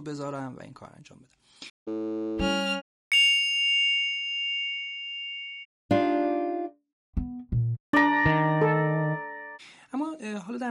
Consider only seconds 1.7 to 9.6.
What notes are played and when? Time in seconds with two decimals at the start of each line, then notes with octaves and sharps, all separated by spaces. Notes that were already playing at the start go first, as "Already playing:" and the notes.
1.87 A2
2.39 G3 C#4 F6
3.12 C#7 F7
5.91 D4 D#4 F4 G4
7.17 B3
7.52 A#2
7.93 D4 D5 A#5
8.26 D#3
8.62 A4